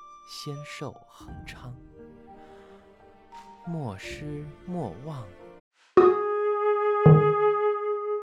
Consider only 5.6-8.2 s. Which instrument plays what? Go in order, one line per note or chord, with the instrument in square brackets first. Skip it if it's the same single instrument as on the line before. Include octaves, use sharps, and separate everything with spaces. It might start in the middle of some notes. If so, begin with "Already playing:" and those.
[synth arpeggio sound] F#4 D#6 [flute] G#4
[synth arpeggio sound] D#3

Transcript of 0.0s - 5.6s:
仙寿恒昌。莫失莫忘。”